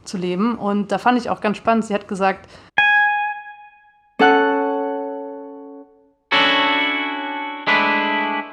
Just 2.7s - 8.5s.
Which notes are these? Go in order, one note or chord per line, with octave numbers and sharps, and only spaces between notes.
G#5
C#4 A4 F#5 F#6
C#4 D4 E4 F#4 A4 C#5
G#3 A3 D4 E4 B4